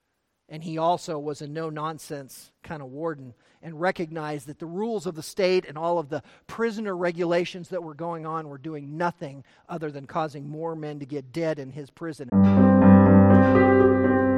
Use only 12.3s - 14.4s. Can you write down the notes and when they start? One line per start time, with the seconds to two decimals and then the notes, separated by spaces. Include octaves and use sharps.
12.32 G2
12.57 C4
12.81 G2
13.06 G2
13.30 C4
13.55 G4
13.80 G4
14.04 C4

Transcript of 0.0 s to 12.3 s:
And he also was a no nonsense kind of warden and recognized that the rules of the state and all of the prisoner regulations that were going on were doing nothing other than causing more men to get dead in his prison.